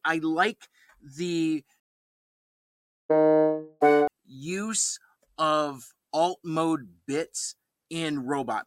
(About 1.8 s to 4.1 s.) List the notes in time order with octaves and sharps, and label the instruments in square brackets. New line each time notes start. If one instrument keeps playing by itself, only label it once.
[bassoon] D#3
[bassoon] D3 [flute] F#5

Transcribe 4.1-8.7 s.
use of alt mode bits in robot